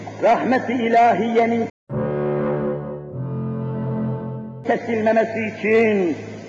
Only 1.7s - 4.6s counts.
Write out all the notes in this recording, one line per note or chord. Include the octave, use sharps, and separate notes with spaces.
D2 F#3
F1 A3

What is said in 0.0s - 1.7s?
rahmet-i ilahiyenin